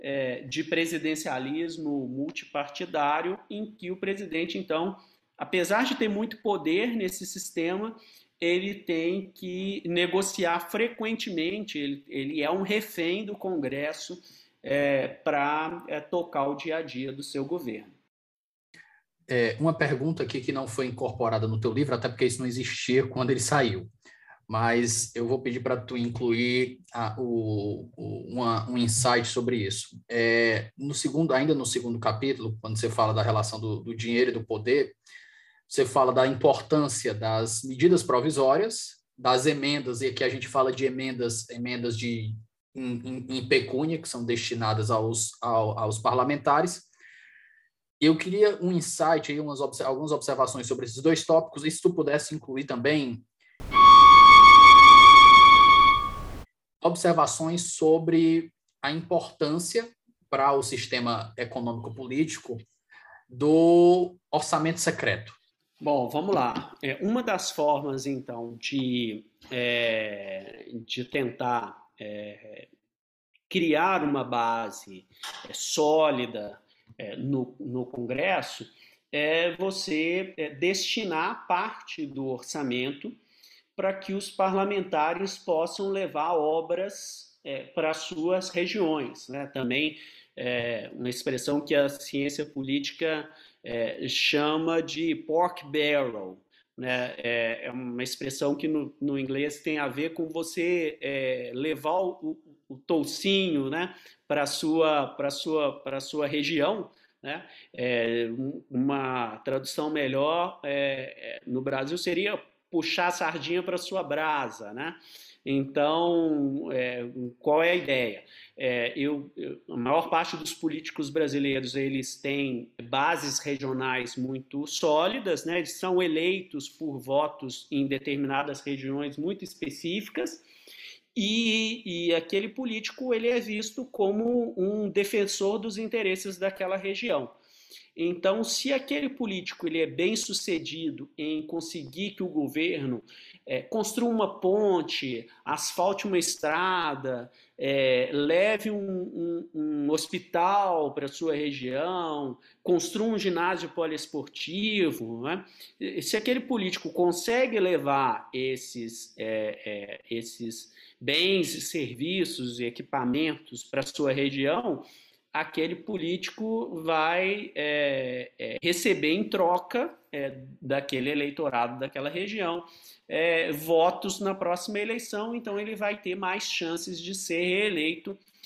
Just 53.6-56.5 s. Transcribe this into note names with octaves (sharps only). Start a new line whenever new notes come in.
C#6 D6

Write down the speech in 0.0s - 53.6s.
de presidencialismo multipartidário, em que o presidente, então, apesar de ter muito poder nesse sistema, ele tem que negociar frequentemente, ele, ele é um refém do Congresso é, para é, tocar o dia a dia do seu governo. É, uma pergunta aqui que não foi incorporada no teu livro, até porque isso não existia quando ele saiu, mas eu vou pedir para tu incluir a, o, o, uma, um insight sobre isso. É, no segundo, ainda no segundo capítulo, quando você fala da relação do, do dinheiro e do poder, você fala da importância das medidas provisórias, das emendas, e aqui a gente fala de emendas, emendas de em, em, em pecúnia, que são destinadas aos, ao, aos parlamentares. Eu queria um insight, aí, umas, algumas observações sobre esses dois tópicos, e se tu pudesse incluir também